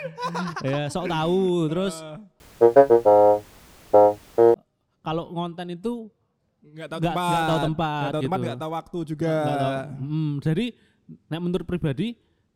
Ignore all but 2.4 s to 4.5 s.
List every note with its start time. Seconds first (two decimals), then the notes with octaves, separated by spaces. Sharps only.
2.61 A#2
2.76 C#3
2.90 A#2
3.05 G#2
3.94 G#2
4.38 A#2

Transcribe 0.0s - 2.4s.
ya, sok tahu. Terus